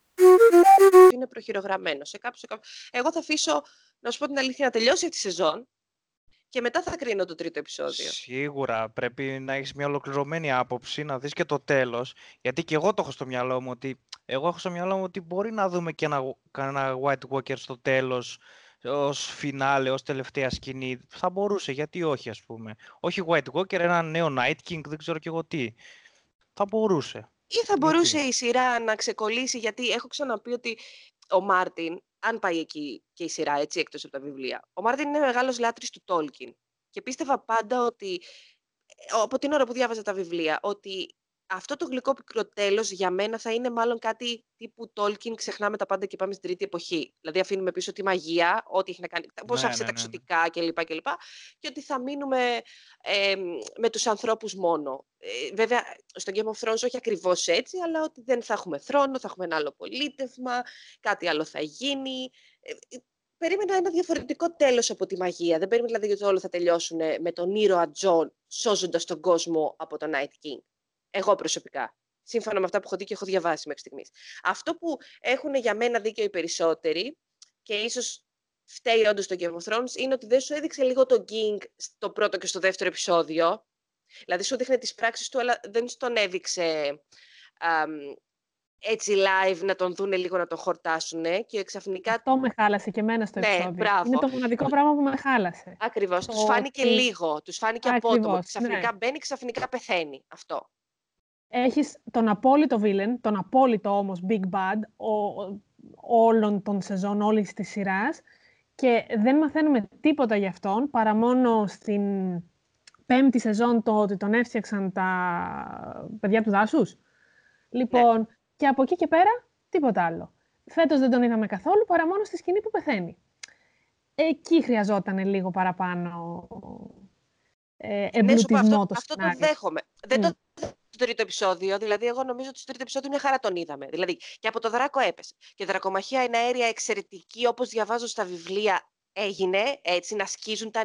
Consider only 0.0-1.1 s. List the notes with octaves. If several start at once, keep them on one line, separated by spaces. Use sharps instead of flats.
F#4
A#4
F4
G5
G4
F#4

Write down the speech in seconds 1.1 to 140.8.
είναι προχειρογραμμένο, σε κάποιους... Εγώ θα αφήσω, να σου πω την αλήθεια, να τελειώσει αυτή τη σεζόν και μετά θα κρίνω το τρίτο επεισόδιο. Σίγουρα πρέπει να έχεις μια ολοκληρωμένη άποψη, να δεις και το τέλος. Γιατί και εγώ το έχω στο μυαλό μου ότι, εγώ έχω στο μυαλό μου ότι μπορεί να δούμε και ένα, ένα White Walker στο τέλος ως φινάλε, ως τελευταία σκηνή. Θα μπορούσε, γιατί όχι, ας πούμε. Όχι White Walker, ένα νέο Night King, δεν ξέρω και εγώ τι. Θα μπορούσε. Ή θα μπορούσε η σειρά να ξεκολλήσει, γιατί έχω ξαναπεί ότι ο Μάρτιν, αν πάει εκεί και η σειρά, έτσι, εκτός από τα βιβλία, ο Μάρτιν είναι μεγάλος λάτρης του Τόλκιν. Και πίστευα πάντα ότι, ε, από την ώρα που διάβαζα τα βιβλία, ότι αυτό το γλυκό πικρό τέλος για μένα θα είναι μάλλον κάτι τύπου Tolkien, ξεχνάμε τα πάντα και πάμε στην τρίτη εποχή. Δηλαδή αφήνουμε πίσω τη μαγεία, ό,τι έχει να κάνει, πώς ναι, άφησε ναι, τα ναι, ναι. ξωτικά κλπ. Και, και ότι θα μείνουμε ε, με τους ανθρώπους μόνο. Ε, βέβαια, στο Game of Thrones όχι ακριβώς έτσι, αλλά ότι δεν θα έχουμε θρόνο, θα έχουμε ένα άλλο πολίτευμα, κάτι άλλο θα γίνει. Ε, ε περίμενα ένα διαφορετικό τέλος από τη μαγεία. Δεν περίμενα δηλαδή ότι όλα θα τελειώσουν με τον ήρωα Τζον σώζοντας τον κόσμο από τον Night King. Εγώ προσωπικά. Σύμφωνα με αυτά που έχω δει και έχω διαβάσει μέχρι στιγμής. Αυτό που έχουν για μένα δίκιο οι περισσότεροι, και ίσως φταίει όντως το Game of Thrones, είναι ότι δεν σου έδειξε λίγο τον King στο πρώτο και στο δεύτερο επεισόδιο. Δηλαδή σου δείχνει τις πράξεις του, αλλά δεν στον έδειξε έτσι live να τον δούνε λίγο να τον χορτάσουν και ξαφνικά... Αυτό με χάλασε και εμένα στο ναι, επεισόδιο. Μπράβο. Είναι το μοναδικό πράγμα που με χάλασε. Ακριβώς. Το... Τους φάνηκε λίγο, τους φάνηκε Ακριβώς, απότομο. Ξαφνικά ναι. μπαίνει, ξαφνικά πεθαίνει. Αυτό έχεις τον απόλυτο villain, τον απόλυτο όμως big bad ο, όλων των σεζόν, όλης της σειράς και δεν μαθαίνουμε τίποτα γι' αυτόν παρά μόνο στην πέμπτη σεζόν το ότι τον έφτιαξαν τα παιδιά του δάσους. Λοιπόν, ναι. και από εκεί και πέρα τίποτα άλλο. Φέτος δεν τον είδαμε καθόλου παρά μόνο στη σκηνή που πεθαίνει. Εκεί χρειαζόταν λίγο παραπάνω ε, εμπλουτισμό ναι, αυτό, το Αυτό το δέχομαι. Δεν το το τρίτο επεισόδιο. Δηλαδή, εγώ νομίζω ότι στο τρίτο επεισόδιο μια χαρά τον είδαμε. Δηλαδή, και από το δράκο έπεσε. Και η δρακομαχία είναι αέρια εξαιρετική, όπως διαβάζω στα βιβλία έγινε έτσι, να σκίζουν τα